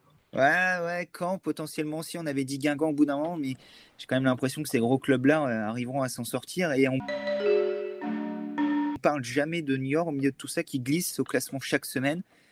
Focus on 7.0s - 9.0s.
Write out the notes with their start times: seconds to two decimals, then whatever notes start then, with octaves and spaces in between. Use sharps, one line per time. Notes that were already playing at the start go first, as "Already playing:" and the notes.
Already playing: G#3 C#4
7.08 D5
7.27 D5
7.40 G#4
7.46 F#4
8.01 F#3 A3 D4
8.58 D4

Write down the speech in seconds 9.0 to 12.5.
parle jamais de Niort au milieu de tout ça qui glisse au classement chaque semaine.